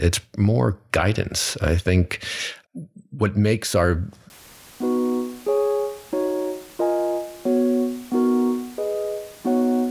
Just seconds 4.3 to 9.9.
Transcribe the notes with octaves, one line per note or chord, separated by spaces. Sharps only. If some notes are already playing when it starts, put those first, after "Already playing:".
B3 D#4 F#4 B4
G#4 C#5 G#5
D#4 F#4 C#5
F4 A#4 D#5 G#5
B3 F#4 C#5
B3 D#4 F#4 A#4
G#4 B4 D#5
B3 D#4 F#4 C#5 F#5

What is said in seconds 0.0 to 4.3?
It's more guidance. I think what makes our